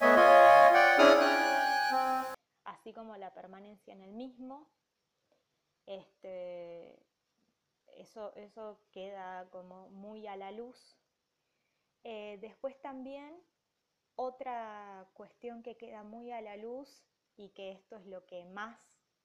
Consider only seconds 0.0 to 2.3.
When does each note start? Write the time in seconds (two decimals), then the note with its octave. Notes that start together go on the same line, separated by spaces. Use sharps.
0.01 A3 B3 C#5 D#5 E5 G#5
0.16 F4 C#5 D#5 G#5
0.74 D5 F#5 G5
0.99 C#4 D4 E4 G#4 D#6 F6
1.21 G5 G#5 F#6
1.91 C4